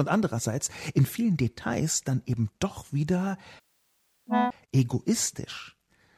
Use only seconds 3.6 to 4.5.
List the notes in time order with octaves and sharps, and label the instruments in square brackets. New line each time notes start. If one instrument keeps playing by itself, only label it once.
[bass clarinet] A3 [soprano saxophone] B3